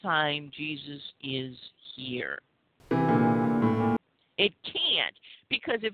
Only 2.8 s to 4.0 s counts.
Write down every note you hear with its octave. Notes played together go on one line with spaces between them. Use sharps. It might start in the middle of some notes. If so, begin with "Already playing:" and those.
C3 E3
A#2 D3
A#2
A2
A#2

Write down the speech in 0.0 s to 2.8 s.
time Jesus is here.